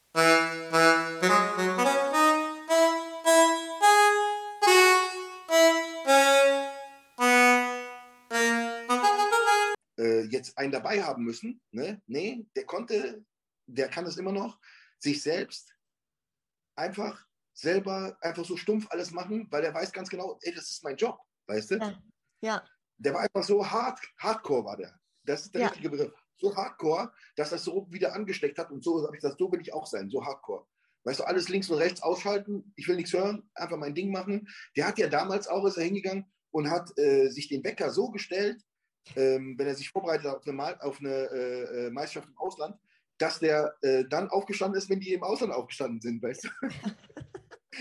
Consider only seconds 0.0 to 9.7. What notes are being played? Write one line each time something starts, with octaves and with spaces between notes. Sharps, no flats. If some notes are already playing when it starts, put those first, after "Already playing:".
E3
E3
F#3
G#3
F#3
B3
C#4
D#4
E4
E4
G#4
G#4
F#4
E4
C#4
B3
A#3
B3
G#4
G#4
A#4
G#4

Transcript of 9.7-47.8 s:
äh, jetzt einen dabei haben müssen. Ne? Nee, der konnte, der kann es immer noch, sich selbst einfach selber einfach so stumpf alles machen, weil er weiß ganz genau, ey, das ist mein Job, weißt du? Ja. ja. Der war einfach so hart, hardcore war der. Das ist der ja. richtige Begriff. So hardcore, dass das so wieder angesteckt hat und so habe ich das, so will ich auch sein, so hardcore. Weißt du, alles links und rechts ausschalten, ich will nichts hören, einfach mein Ding machen. Der hat ja damals auch, ist er hingegangen und hat äh, sich den Wecker so gestellt, ähm, wenn er sich vorbereitet auf eine, auf eine äh, äh, Meisterschaft im Ausland, dass der äh, dann aufgestanden ist, wenn die im Ausland aufgestanden sind, weißt du?